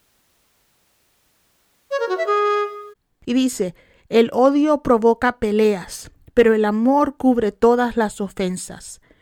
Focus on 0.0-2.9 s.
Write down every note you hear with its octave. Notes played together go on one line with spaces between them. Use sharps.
C#5
A#4
F#4
E5
G#4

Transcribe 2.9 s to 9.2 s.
Y dice, el odio provoca peleas, pero el amor cubre todas las ofensas.